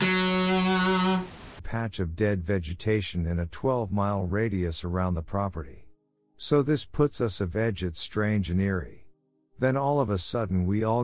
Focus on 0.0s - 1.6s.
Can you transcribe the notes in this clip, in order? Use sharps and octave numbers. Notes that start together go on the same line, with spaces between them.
F#3